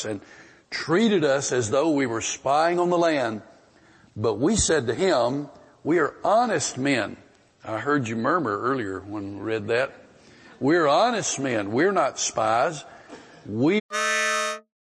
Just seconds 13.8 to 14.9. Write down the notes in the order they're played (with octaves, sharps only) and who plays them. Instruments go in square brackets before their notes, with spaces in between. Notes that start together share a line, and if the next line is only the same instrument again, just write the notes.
[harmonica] A3 D#5